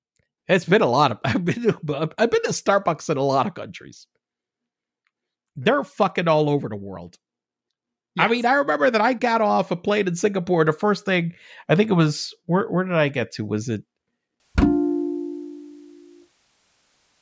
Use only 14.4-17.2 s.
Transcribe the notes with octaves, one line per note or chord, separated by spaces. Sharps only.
D4 F4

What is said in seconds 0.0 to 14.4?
it's been a lot of I've been to, I've been to Starbucks in a lot of countries. They're fucking all over the world. I mean, I remember that I got off a plane in Singapore. The first thing I think it was where where did I get to? Was it